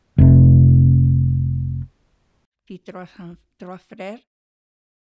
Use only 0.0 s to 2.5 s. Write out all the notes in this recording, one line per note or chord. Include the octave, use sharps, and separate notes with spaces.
F1 C3